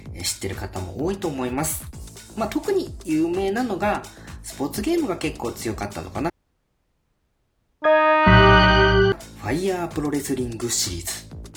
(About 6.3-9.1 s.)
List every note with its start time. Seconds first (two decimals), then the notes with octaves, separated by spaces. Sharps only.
7.84 D#4 D#5 D#6 G#6
8.26 A#1 A2 F#3 G4 F#6 G6 B6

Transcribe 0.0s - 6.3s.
えー知ってる方も多いと思います。まあ、特に有名なのが、スポーツゲームが結構強かったのかな。